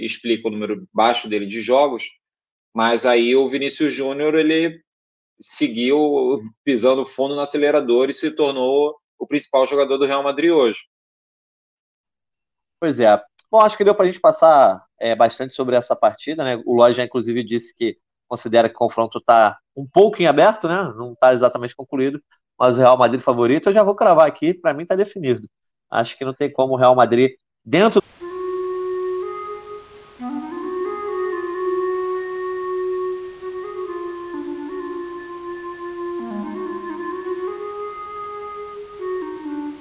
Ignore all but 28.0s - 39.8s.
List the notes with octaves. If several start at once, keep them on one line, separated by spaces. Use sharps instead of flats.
F4
F#4
G#4
B3
D4
D#4
F4
F#4
G#4
F#4
F4
F#4
F#4
F#4
G#4
F#4
F4
D4
D4
D4
F#4
F4
A#3
G#3
D#4
F#4
F4
F4
D#4
F4
F#4
F#4
F#4
G#4
G#4
F#4
D#4
D4